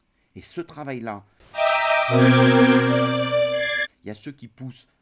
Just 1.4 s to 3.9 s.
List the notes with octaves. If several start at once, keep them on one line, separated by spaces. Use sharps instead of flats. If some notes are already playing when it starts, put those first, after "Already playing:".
D#5 E5 G5 A#5 D6 D#6
B2 C4 A#4 D6 G6 G#6
D5
G#6 A6 C7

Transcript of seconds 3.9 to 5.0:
il y a ceux qui poussent